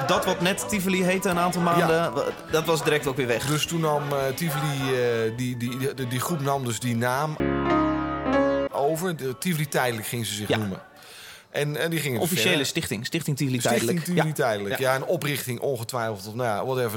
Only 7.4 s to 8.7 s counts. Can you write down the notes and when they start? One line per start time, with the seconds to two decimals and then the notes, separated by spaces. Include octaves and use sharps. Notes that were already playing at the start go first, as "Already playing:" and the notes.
Already playing: C#2 C#3 F3
7.65 F4
7.70 D#4
8.26 C4
8.33 C#4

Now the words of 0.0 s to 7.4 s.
Dat wat net Tivoli heette een aantal maanden, dat was direct ook weer weg. Dus toen nam eh, Tivoli, eh, die, die, die, die groep nam dus die naam